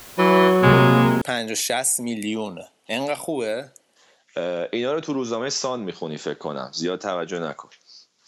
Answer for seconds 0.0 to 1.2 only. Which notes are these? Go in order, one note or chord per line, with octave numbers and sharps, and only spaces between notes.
E3 F#3
C3 G#3 A#3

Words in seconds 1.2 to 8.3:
50 60 میلیون. اینقدر خوبه؟ اینا رو تو روزنامه سان می‌خونی فکر کنم. زیاد توجه نکن.